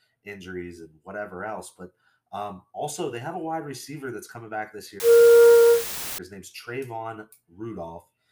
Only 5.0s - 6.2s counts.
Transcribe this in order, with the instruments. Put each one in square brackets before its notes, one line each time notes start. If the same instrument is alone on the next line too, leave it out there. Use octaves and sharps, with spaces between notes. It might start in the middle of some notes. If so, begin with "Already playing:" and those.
[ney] A#4